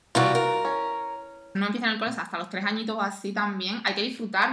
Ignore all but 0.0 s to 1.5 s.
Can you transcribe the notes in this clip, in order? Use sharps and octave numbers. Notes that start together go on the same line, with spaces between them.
C3 E3 G3 F4 F#4
A#4
C#4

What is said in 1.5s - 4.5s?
no empiecen el cole, hasta los tres añitos o así también, hay que disfrutar